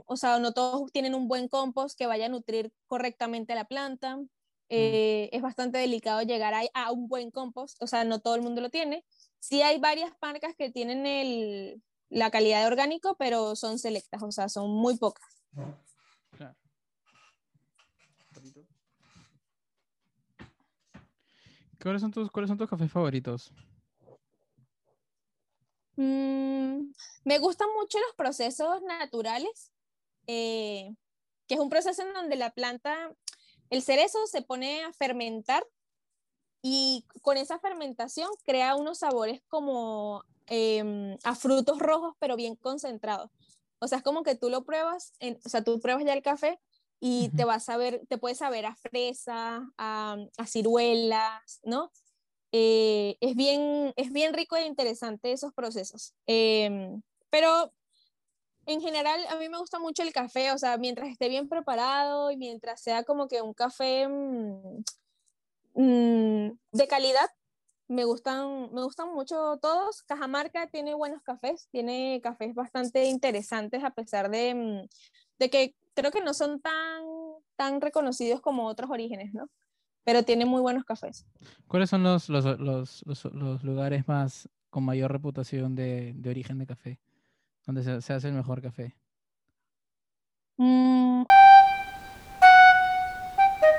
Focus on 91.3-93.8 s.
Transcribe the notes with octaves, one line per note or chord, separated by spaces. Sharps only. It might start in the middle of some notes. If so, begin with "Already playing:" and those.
Already playing: G5
F#5
G5
D#5